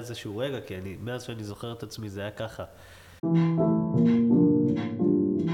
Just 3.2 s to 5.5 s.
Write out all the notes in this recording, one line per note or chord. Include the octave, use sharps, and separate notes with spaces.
E3
A3 E4
A#2
F3 A#3 D4 F4
A2
G3 D4 F4
E3